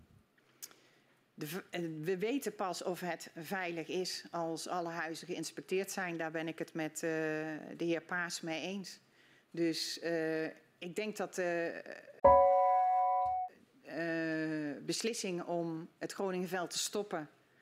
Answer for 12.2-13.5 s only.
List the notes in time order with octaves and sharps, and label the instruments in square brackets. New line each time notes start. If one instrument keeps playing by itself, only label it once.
[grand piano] C#5 B5 [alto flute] F#5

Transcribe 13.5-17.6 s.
uh, beslissing om het Groningenveld te stoppen